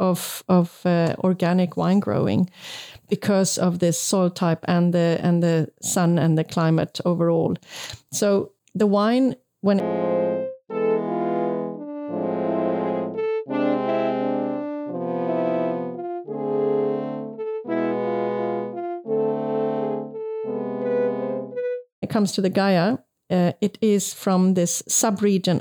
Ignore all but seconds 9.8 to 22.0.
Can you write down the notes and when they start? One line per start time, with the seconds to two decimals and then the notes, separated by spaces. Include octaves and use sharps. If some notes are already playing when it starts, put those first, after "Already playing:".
Already playing: A2 F3 G#3 C4
10.00 C5
10.69 E3 G#3 B3 A4
11.05 F4
11.74 D4
12.09 A2 F3 G#3 C4
12.44 E4
12.78 G#4
13.14 A4
13.48 C3 G#3 C4 D4
13.84 E4
14.18 D4
14.87 C3 F3 B3
15.22 E4
15.92 F4
16.26 D3 A3 C4 G#4
17.32 A4
17.66 B2 G#3 B3 E4
18.01 F4
18.36 F4
18.71 F4
19.05 D3 A3 C4 A4
19.40 A4
19.75 G#4
20.10 A4
20.45 C3 G#3 B3
20.80 B4
21.14 C5
21.50 B4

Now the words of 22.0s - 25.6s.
it comes to the gaia uh, it is from this subregion